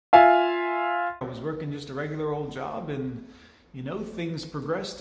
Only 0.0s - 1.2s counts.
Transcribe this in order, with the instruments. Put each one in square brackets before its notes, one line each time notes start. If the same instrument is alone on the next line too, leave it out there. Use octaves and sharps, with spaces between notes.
[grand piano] F4 E5 F5 G#5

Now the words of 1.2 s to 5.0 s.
was working just a regular old job, and you know, things progressed